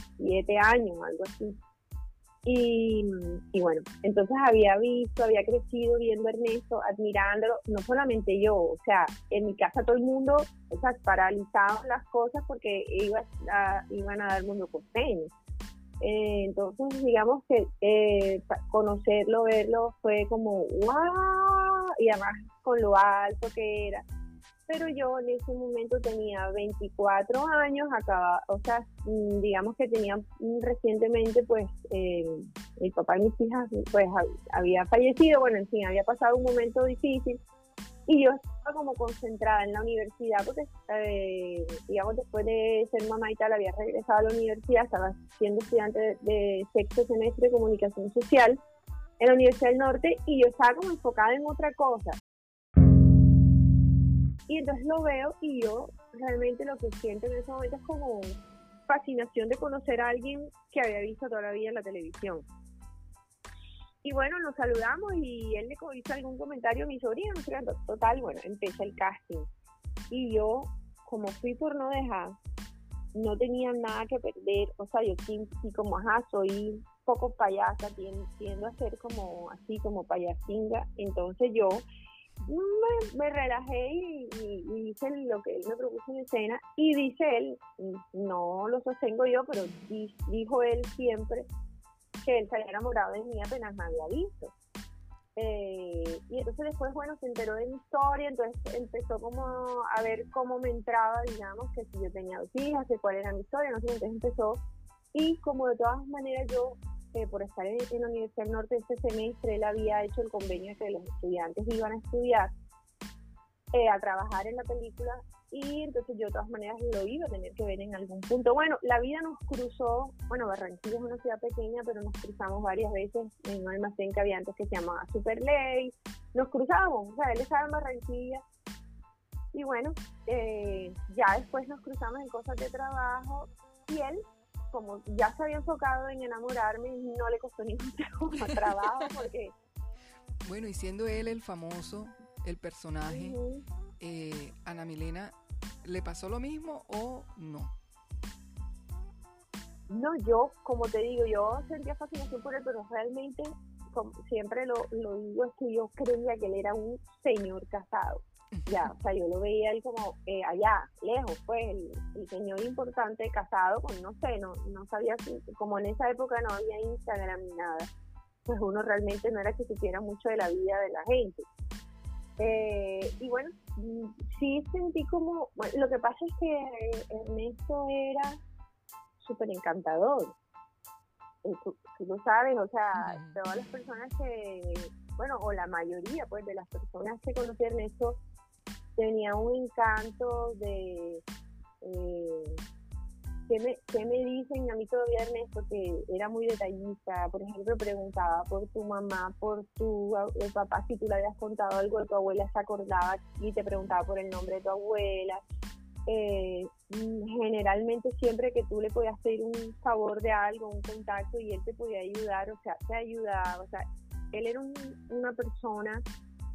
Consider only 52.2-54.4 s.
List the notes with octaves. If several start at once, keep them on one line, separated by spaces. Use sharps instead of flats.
C2 F2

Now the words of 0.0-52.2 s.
siete años, algo así. Y, bueno, entonces había visto, había crecido viendo a Ernesto, admirándolo, no solamente yo, o sea, en mi casa todo el mundo, o sea, paralizaban las cosas porque iba a, iban a dar mundo costeño. Eh, entonces, digamos que eh, conocerlo, verlo, fue como, wow, y además con lo alto que era. Pero yo en ese momento tenía 24 años, acaba, o sea, mm, digamos que tenía mm, recientemente, pues, eh, mi papá y mis hijas, pues, había fallecido, bueno, en fin, había pasado un momento difícil y yo estaba como concentrada en la universidad porque, eh, digamos, después de ser mamá y tal, había regresado a la universidad, estaba siendo estudiante de, de sexto semestre de comunicación social en la Universidad del Norte y yo estaba como enfocada en otra cosa.